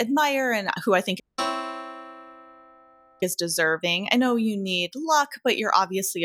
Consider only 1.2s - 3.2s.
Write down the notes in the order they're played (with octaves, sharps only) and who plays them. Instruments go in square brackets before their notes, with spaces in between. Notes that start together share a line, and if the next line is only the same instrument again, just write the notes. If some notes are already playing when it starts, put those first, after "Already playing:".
[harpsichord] C4 E4 C#5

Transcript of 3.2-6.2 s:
is deserving. I know you need luck, but you're obviously